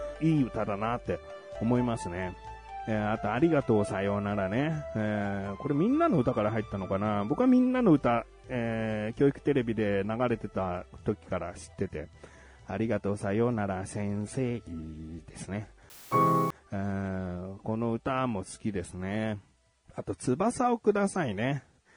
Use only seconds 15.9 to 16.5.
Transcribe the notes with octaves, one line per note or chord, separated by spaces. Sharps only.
C3 E3 G#3 C#6